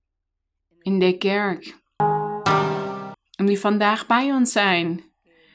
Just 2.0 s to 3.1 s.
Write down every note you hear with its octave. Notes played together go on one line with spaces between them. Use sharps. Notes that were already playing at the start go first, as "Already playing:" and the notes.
Already playing: D#3 G#3
C3 D#3 G3